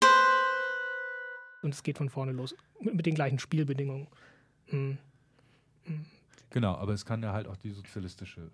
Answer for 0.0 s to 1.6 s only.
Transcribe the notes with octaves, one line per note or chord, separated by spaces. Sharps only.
B4 C5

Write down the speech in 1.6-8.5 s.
und es geht von vorne los. Mit, den gleichen Spielbedingungen. Hm. Genau, aber es kann ja halt auch die sozialistische